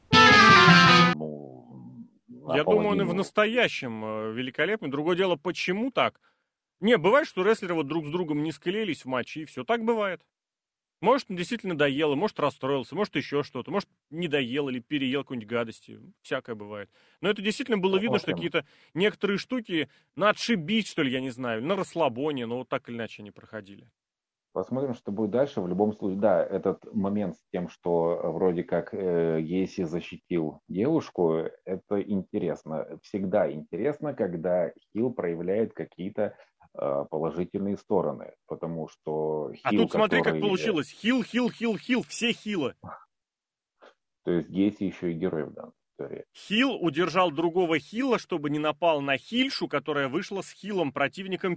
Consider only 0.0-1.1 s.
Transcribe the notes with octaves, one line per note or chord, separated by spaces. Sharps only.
B3 A4
A3 G#4
G4
F#3
F4
F3 C4
F3 B3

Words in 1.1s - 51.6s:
ну, Я думаю, он и в настоящем э, великолепный. Другое дело, почему так? Не, бывает, что рестлеры вот друг с другом не склеились в матче, и все. Так бывает. Может, действительно доел, может, расстроился, может, еще что-то, может, не доел или переел какой-нибудь гадости. Всякое бывает. Но это действительно было видно, что какие-то некоторые штуки на отшибить, что ли, я не знаю, на расслабоне, но вот так или иначе они проходили. Посмотрим, что будет дальше. В любом случае, да, этот момент с тем, что вроде как э, Гейси защитил девушку, это интересно. Всегда интересно, когда Хилл проявляет какие-то Э, положительные стороны, потому что хил, А тут смотри, который... как получилось. Хил, хил, хил, хил, все хилы. То есть Гейси еще и герой в данной истории. Хил удержал другого хила, чтобы не напал на хильшу, которая вышла с хилом, противником